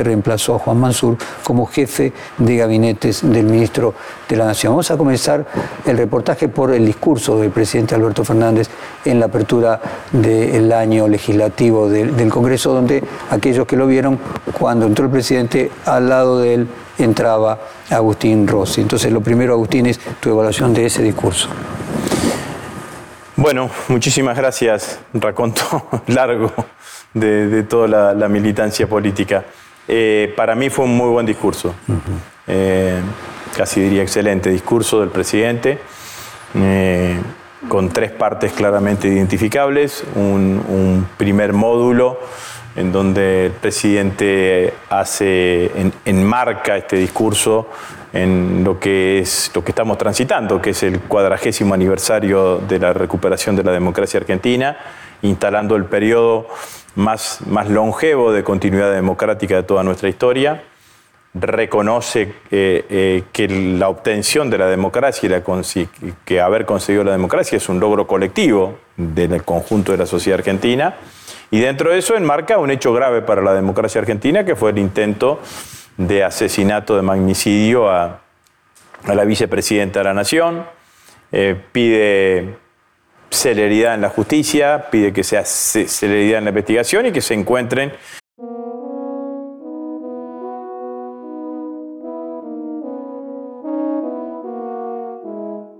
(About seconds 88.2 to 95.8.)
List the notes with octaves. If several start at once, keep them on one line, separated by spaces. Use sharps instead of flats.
A#3 B3
C#4
B3 D#4
B3 E4
F#4
B3
D#4
B3 E4
A#3 D#4
B3 C#4
B3
C#4 D#4
B3 E4
A#3 F#4
G#3 E4